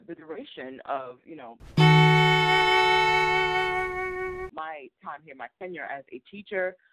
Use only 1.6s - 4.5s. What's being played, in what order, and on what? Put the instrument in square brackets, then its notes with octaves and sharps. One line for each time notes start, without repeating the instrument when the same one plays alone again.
[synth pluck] D#3 [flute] F#4 [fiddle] A4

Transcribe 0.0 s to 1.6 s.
the duration of, you know,